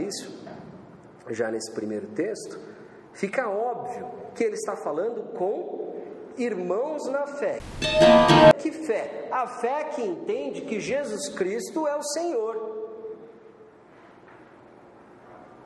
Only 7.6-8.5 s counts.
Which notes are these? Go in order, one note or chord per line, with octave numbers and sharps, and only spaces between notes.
D#5 A5
F3 A#3 B3
D#3 F3 A3 D#4